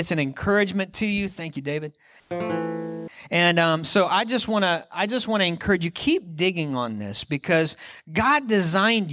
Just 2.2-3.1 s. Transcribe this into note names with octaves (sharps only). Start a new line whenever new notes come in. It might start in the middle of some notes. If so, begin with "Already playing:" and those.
F3
A3
E3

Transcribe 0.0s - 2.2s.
it's an encouragement to you. Thank you, David.